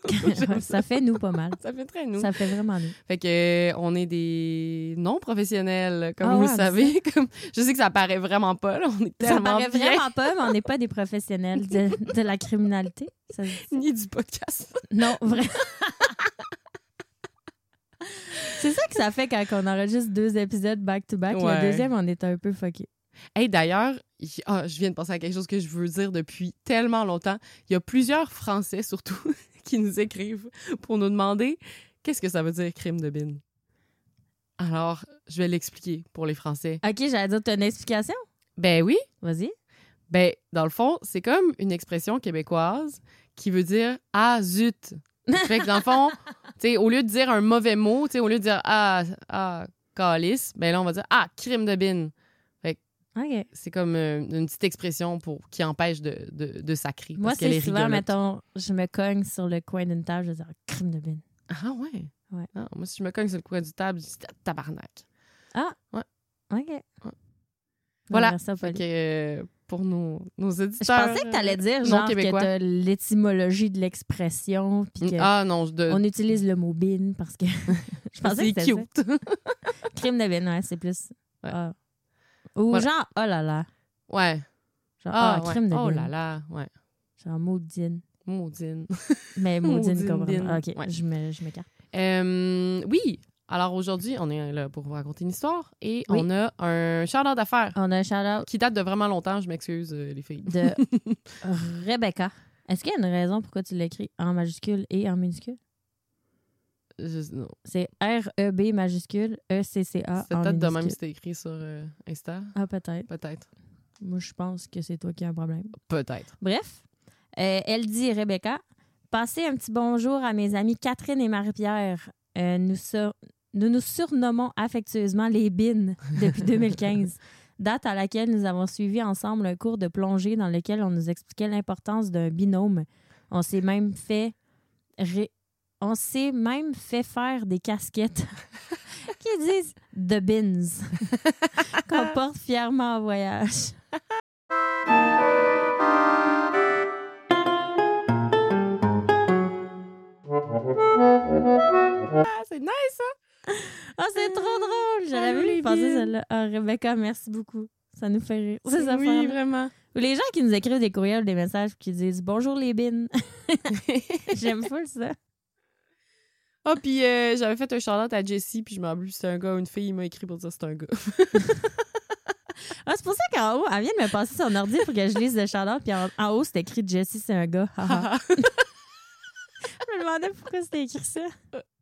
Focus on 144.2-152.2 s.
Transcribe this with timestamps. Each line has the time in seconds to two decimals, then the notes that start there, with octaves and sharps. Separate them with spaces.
144.50 E4 C5 E5
144.87 A#3 D#4 A5
145.21 B4 D5
145.79 D4 D#4 F4 G4
146.53 G4 D5 E5 F#5
147.31 F4
147.46 F4
147.78 G#4
148.08 A#2
148.33 A4
148.50 G3
148.82 G#2
149.09 G#4
149.28 F#3
150.26 D3
150.45 A#2
150.61 C3
150.75 A4
150.95 B3
151.20 D#2
151.40 B3
151.57 E5
151.70 F#4
151.96 A2
152.09 D#3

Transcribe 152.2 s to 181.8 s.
c'est nice, ça! Ah, c'est trop drôle! J'aurais Allô, voulu les passer celle-là. Ah, Rebecca, merci beaucoup. Ça nous fait rire. C'est ça, Oui, vraiment. Ou les gens qui nous écrivent des courriels, des messages, qui disent Bonjour les bines. J'aime full ça. Ah, puis euh, j'avais fait un shout-out à Jessie, puis je m'en c'était un gars ou une fille. Il m'a écrit pour dire c'était un gars. Ah, c'est pour ça qu'en haut, elle vient de me passer son ordi pour que je lise le shout-out, puis en, en haut, c'est écrit Jessie, c'est un gars. Je me demandais pourquoi c'était écrit ça.